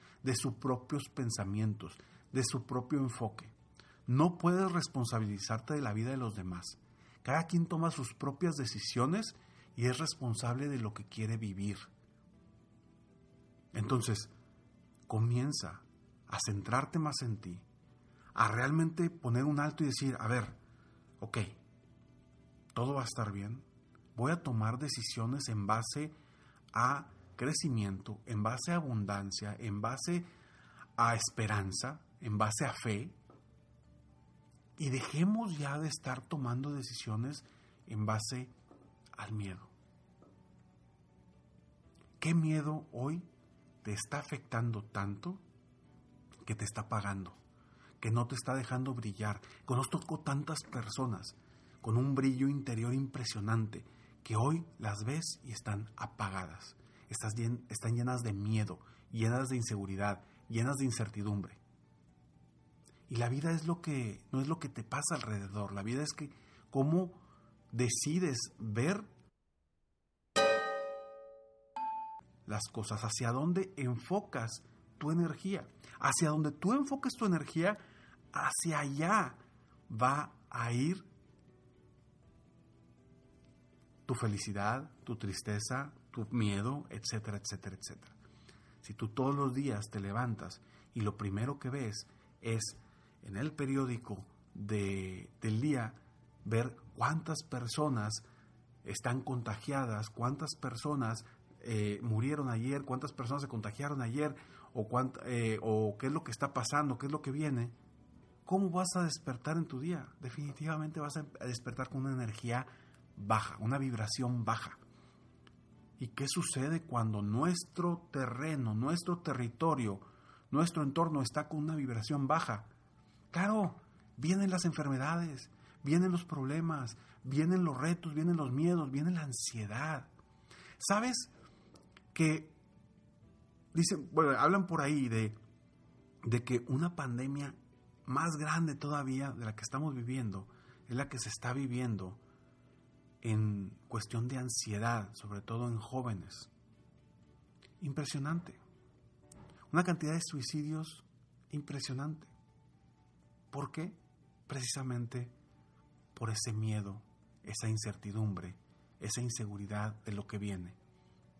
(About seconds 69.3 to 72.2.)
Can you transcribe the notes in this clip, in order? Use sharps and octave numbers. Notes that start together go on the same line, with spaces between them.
A4 C#5 D#5 G5 B5
A5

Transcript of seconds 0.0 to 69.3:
de sus propios pensamientos, de su propio enfoque. No puedes responsabilizarte de la vida de los demás. Cada quien toma sus propias decisiones y es responsable de lo que quiere vivir. Entonces, comienza a centrarte más en ti, a realmente poner un alto y decir, a ver, ok, todo va a estar bien, voy a tomar decisiones en base a crecimiento, en base a abundancia, en base a esperanza, en base a fe, y dejemos ya de estar tomando decisiones en base al miedo. ¿Qué miedo hoy te está afectando tanto que te está pagando? Que no te está dejando brillar. Conozco tantas personas con un brillo interior impresionante que hoy las ves y están apagadas. Están llenas de miedo, llenas de inseguridad, llenas de incertidumbre. Y la vida es lo que, no es lo que te pasa alrededor, la vida es que cómo decides ver